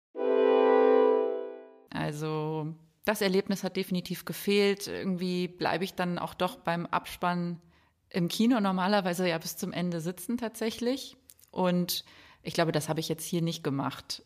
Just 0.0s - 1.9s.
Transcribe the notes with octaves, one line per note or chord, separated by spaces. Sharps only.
C4 E4 G4 A4 B4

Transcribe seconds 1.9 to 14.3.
Also das Erlebnis hat definitiv gefehlt. Irgendwie bleibe ich dann auch doch beim Abspann im Kino normalerweise ja bis zum Ende sitzen tatsächlich. Und ich glaube, das habe ich jetzt hier nicht gemacht.